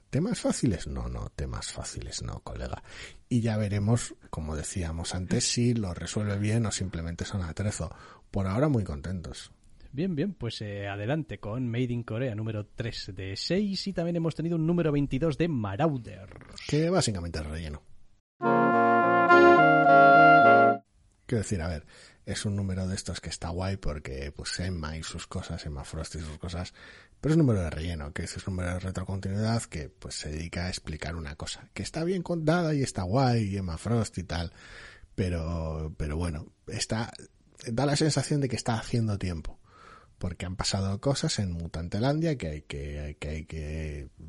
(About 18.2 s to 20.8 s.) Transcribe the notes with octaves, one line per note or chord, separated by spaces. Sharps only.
C#3 F3 A#3 C#4 F4
A#2 A#3 C#4
A#2 F3 C#4
A#2 G#3 C#4 F4
D#3 C#4 F5
D#3 G#3 C#4 F5
D#3 C#4
A#2 G#3 C#4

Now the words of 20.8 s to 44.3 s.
Quiero decir, a ver, es un número de estos que está guay porque, pues, Emma y sus cosas, Emma Frost y sus cosas, pero es un número de relleno, que es un número de retrocontinuidad que, pues, se dedica a explicar una cosa, que está bien contada y está guay, Emma Frost y tal, pero, pero bueno, está, da la sensación de que está haciendo tiempo. Porque han pasado cosas en Mutantelandia que hay que, que hay que,